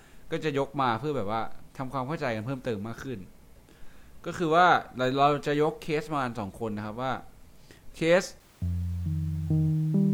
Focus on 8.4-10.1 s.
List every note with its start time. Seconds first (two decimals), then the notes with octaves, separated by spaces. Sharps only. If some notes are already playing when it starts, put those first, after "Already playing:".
8.62 F2
9.06 D#3
9.50 D#3
9.94 G3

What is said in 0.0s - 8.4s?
ก็จะยกมาเพื่อแบบว่าทำความเข้าใจกันเพิ่มเติมมากขึ้นก็คือว่าเราเราจะยกเคสมาสองคนนะครับว่าเคส